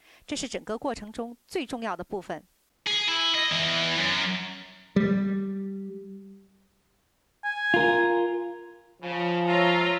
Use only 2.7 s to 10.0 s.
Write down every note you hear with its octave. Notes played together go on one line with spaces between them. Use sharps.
G#4
E4
D#5
E2 E3
F#2
G3
G#5
F4 A#4
C#3 F3
F4 C#5 E5 A#5